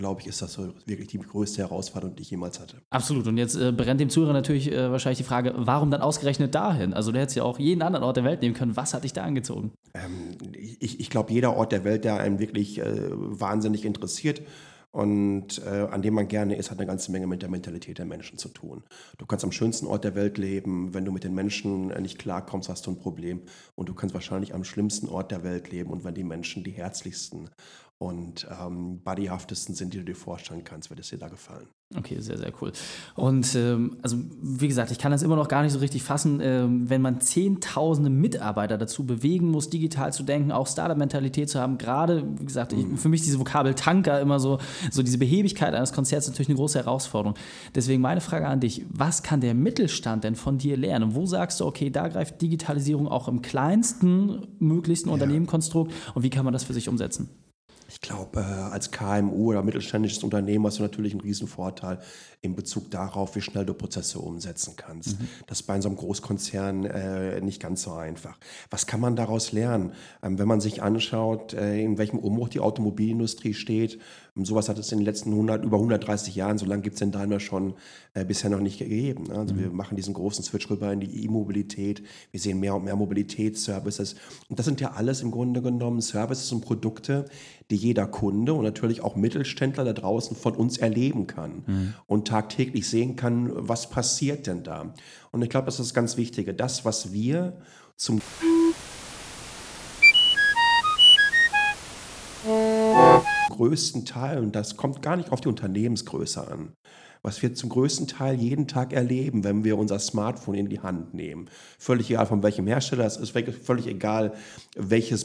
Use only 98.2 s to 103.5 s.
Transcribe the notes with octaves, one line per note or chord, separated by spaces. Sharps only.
E4
D7
F#7
G#6
A#5
D#6
F#7
G#6
A#6
G#5
A3
D2 C3 E3 C4 F#4 A5
G#5